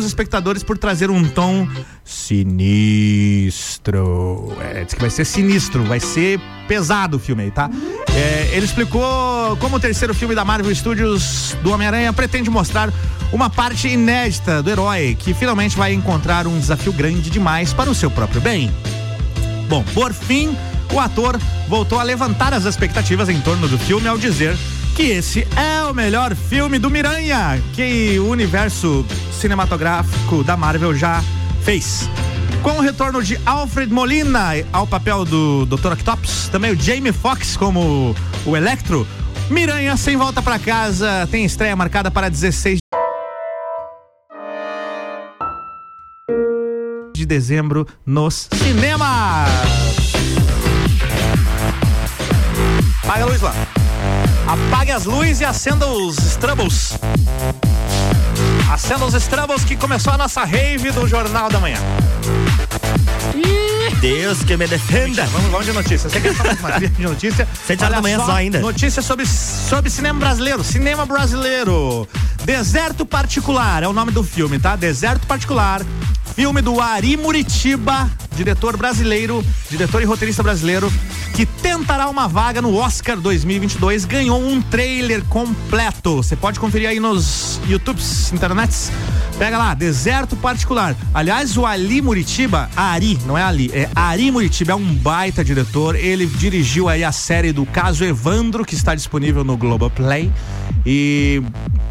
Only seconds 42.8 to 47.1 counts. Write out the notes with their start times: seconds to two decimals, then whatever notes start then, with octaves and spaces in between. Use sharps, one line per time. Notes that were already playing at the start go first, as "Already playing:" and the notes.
42.92 B4 C5 D5 E5 A#5 B5
44.33 G#3 A#3 D4 D#4 D5 D#5
45.41 E6
46.29 A#3